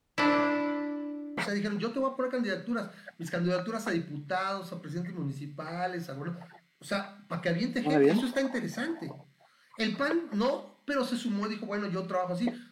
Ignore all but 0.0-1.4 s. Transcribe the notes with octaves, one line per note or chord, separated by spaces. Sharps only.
D4 E4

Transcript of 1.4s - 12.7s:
O sea, dijeron, yo te voy a poner candidaturas, mis candidaturas a diputados, a presidentes municipales, a o sea, para que aviente gente. Eso está interesante. El PAN no, pero se sumó y dijo, bueno, yo trabajo así.